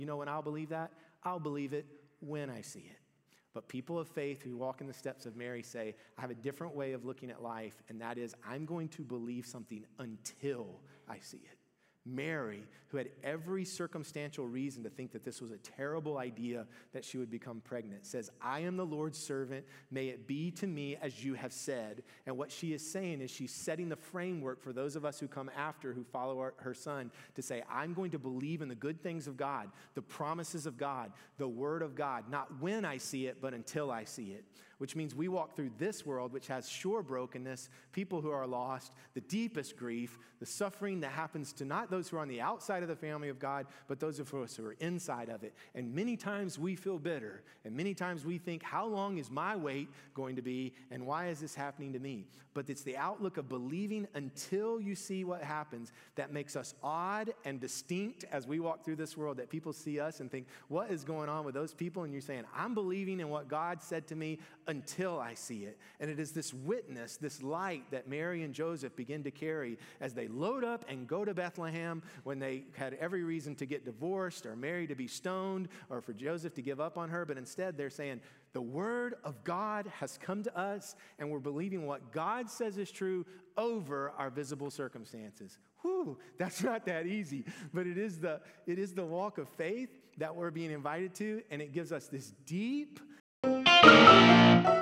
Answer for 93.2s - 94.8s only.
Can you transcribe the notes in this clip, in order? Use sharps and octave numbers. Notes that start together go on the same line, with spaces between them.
C4
F4
A3 A#3 C#4 D#4 D#6 F6
A#2 F3 G4 E5 E6
F4
F#4 E5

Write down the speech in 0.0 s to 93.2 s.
You know when I'll believe that? I'll believe it when I see it. But people of faith who walk in the steps of Mary say, I have a different way of looking at life, and that is, I'm going to believe something until I see it. Mary, who had every circumstantial reason to think that this was a terrible idea that she would become pregnant, says, I am the Lord's servant. May it be to me as you have said. And what she is saying is she's setting the framework for those of us who come after, who follow our, her son, to say, I'm going to believe in the good things of God, the promises of God, the word of God, not when I see it, but until I see it which means we walk through this world, which has sure brokenness, people who are lost, the deepest grief, the suffering that happens to not those who are on the outside of the family of God, but those of us who are inside of it. And many times we feel bitter, and many times we think, How long is my wait going to be, and why is this happening to me? But it's the outlook of believing until you see what happens that makes us odd and distinct as we walk through this world, that people see us and think, What is going on with those people? And you're saying, I'm believing in what God said to me until I see it. And it is this witness, this light that Mary and Joseph begin to carry as they load up and go to Bethlehem when they had every reason to get divorced or Mary to be stoned or for Joseph to give up on her. But instead, they're saying, The word of God has come to us, and we're believing what God says is true over our visible circumstances. Whew, that's not that easy, but it is the it is the walk of faith that we're being invited to, and it gives us this deep,